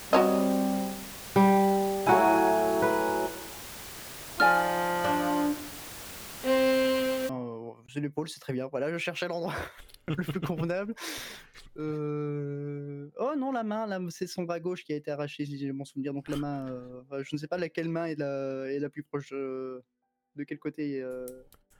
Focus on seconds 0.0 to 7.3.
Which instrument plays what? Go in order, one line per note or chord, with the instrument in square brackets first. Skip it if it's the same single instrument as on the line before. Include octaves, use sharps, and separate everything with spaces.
[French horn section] G3 C4 [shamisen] F#4 C#5 D#5
[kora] G3
[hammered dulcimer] A2 F#3 G#5 [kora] E4 F#4
[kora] B4
[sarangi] F3 [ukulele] D#4 D5 G#5 [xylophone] F6
[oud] D4
[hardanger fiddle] C4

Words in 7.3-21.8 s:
hein. C'est l'épaule, c'est très bien. Voilà, je cherchais l'endroit le plus convenable. Euh, Oh non, la main, c'est son bras gauche qui a été arraché, si j'ai mon souvenir. Donc la main, euh, enfin, je ne sais pas laquelle main est la, est la plus proche, euh, de quel côté euh,